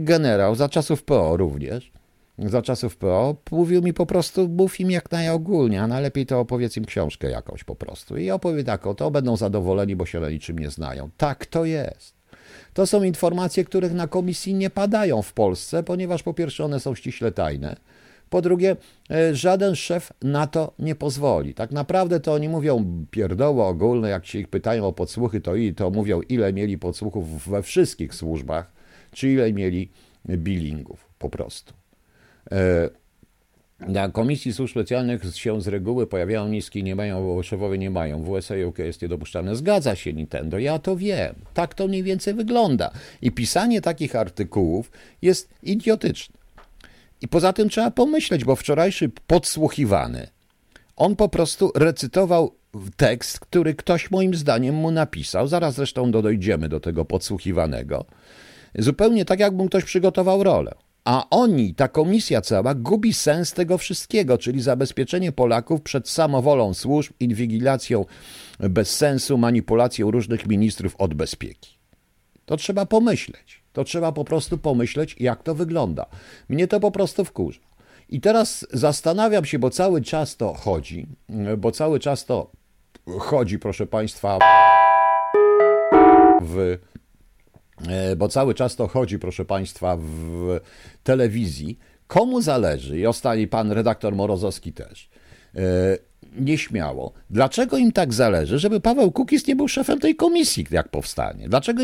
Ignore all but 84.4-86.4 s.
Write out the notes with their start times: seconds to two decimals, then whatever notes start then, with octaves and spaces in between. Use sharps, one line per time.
84.41 E5 G5 B5 G#6
85.34 G#4
85.60 E5
85.92 D#4 E4 G4 A4 F#5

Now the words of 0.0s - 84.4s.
generał, za czasów PO również, za czasów PO, mówił mi po prostu, mów im jak najogólnie, a najlepiej to opowiedz im książkę jakąś po prostu. I opowie tak, o to będą zadowoleni, bo się na niczym nie znają. Tak to jest. To są informacje, których na komisji nie padają w Polsce, ponieważ po pierwsze one są ściśle tajne. Po drugie, e, żaden szef na to nie pozwoli. Tak naprawdę to oni mówią pierdoły ogólne, jak się ich pytają o podsłuchy, to i to mówią, ile mieli podsłuchów we wszystkich służbach, czy ile mieli billingów po prostu. E, na Komisji Służb Specjalnych się z reguły pojawiają niski, nie mają, bo szefowie nie mają. W USA UK jest niedopuszczalne. Zgadza się Nintendo, ja to wiem. Tak to mniej więcej wygląda. I pisanie takich artykułów jest idiotyczne. I poza tym trzeba pomyśleć, bo wczorajszy podsłuchiwany, on po prostu recytował tekst, który ktoś moim zdaniem mu napisał. Zaraz zresztą dojdziemy do tego podsłuchiwanego. Zupełnie tak, jakby ktoś przygotował rolę. A oni, ta komisja cała, gubi sens tego wszystkiego, czyli zabezpieczenie Polaków przed samowolą służb, inwigilacją bez sensu, manipulacją różnych ministrów od bezpieki. To trzeba pomyśleć. To trzeba po prostu pomyśleć, jak to wygląda. Mnie to po prostu wkurza. I teraz zastanawiam się, bo cały czas to chodzi, bo cały czas to chodzi, proszę Państwa,